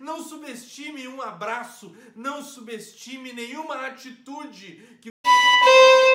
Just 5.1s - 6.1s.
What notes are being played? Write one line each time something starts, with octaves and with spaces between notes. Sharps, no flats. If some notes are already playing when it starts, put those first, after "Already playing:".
B5
C5